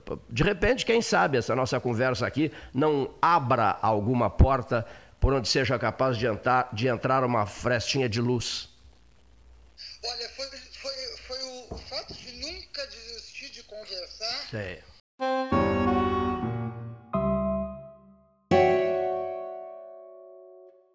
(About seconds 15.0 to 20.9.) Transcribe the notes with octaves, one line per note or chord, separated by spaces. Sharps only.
C4
G1 E2 G3 C#5
F#4
A#2
C#2 G3 E5 C6 D#6
F#4 C#5 D5 E5 F#5 G5